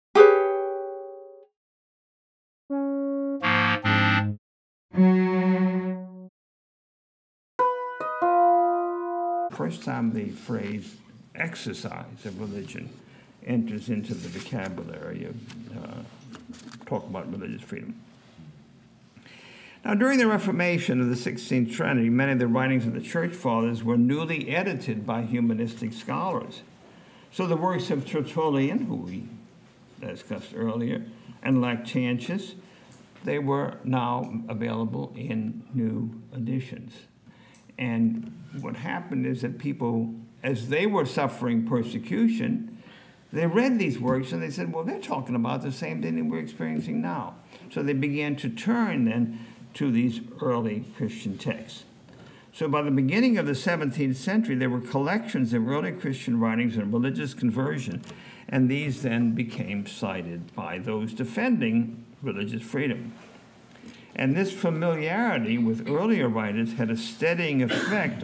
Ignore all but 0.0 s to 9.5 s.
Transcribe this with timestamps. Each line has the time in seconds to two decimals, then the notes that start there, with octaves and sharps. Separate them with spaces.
0.15 G4 G#4 B4 C#5
2.70 C#4
3.42 G#2 F3 A#3 C#6
3.84 G#2 F3 C4 D4
4.95 F#3
7.59 B4
8.00 D#5
8.22 F4